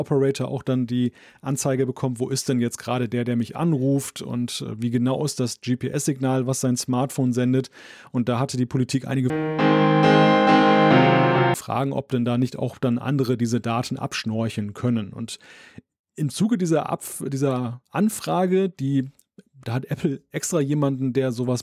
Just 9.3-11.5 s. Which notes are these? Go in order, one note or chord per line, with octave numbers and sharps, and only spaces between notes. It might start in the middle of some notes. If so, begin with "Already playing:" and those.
Already playing: D#3
D#3 G#3 C4
D#3 G#3 C4
D#3 G#3 C4
C3 F#3 C4 F4
C3 F#3 C4 F4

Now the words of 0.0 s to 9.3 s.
Operator auch dann die Anzeige bekommt, wo ist denn jetzt gerade der, der mich anruft und äh, wie genau ist das GPS-Signal, was sein Smartphone sendet. Und da hatte die Politik einige